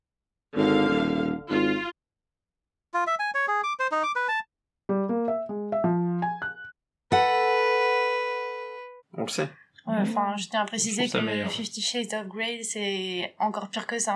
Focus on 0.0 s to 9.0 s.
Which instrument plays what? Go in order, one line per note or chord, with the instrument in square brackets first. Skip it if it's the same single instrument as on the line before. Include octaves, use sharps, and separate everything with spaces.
[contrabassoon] G#1 [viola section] D3 F5
[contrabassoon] D#1
[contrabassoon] G#1 [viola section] F4
[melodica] F4
E5
G#5
C#5
G#4
D6
C5
D#4
D6
B4
A5
[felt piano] G3
A#3
E5
G#3
E5
F3
G#5
F#6
[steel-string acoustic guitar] A4 F#5 [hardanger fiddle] B4